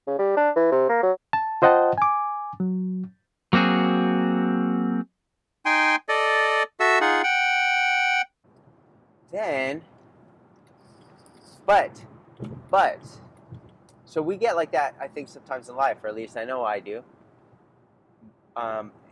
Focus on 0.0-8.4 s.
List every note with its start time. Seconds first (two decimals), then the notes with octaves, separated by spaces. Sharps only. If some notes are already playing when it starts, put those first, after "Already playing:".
0.07 C#3
0.19 G3
0.37 D4
0.56 E3
0.72 C3
0.89 A#3
1.03 F#3
1.33 A5
1.62 F4 C5 D#5 F#5 G5 A5
1.98 G#5 D6
2.60 F#3
3.53 F#3 A#3 C4 F#4 G#4
5.66 D#4 G5 G#5 C6
6.09 A4 D5 D#5
6.80 F#4 A4 E5 E6
7.01 D#4 F4 G#4 F#5
7.24 F#5 G5